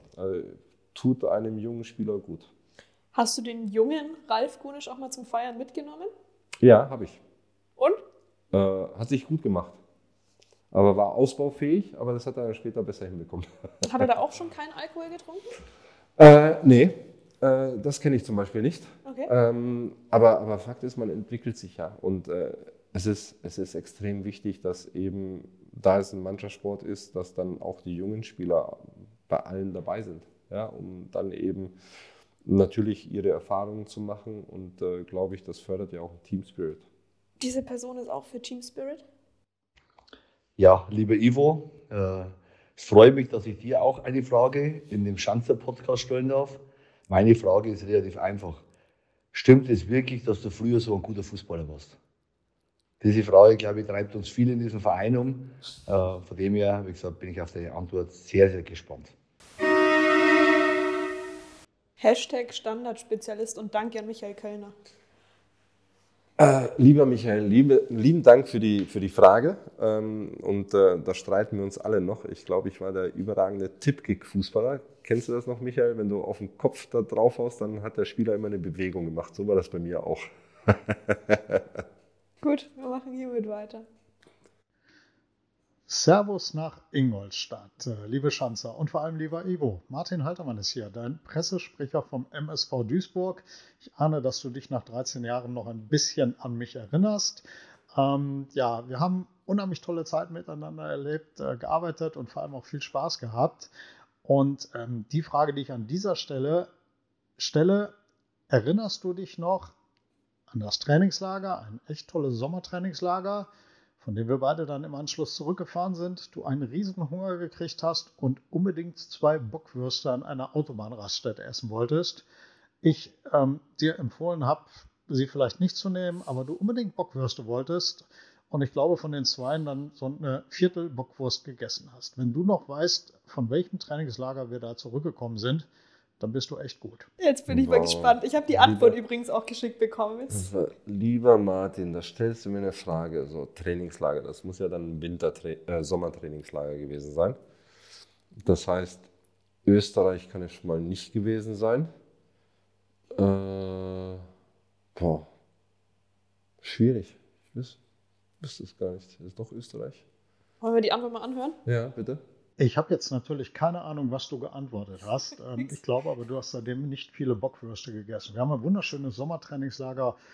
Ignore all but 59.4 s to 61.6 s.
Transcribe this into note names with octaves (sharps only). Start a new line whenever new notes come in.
D#4 F#4 E5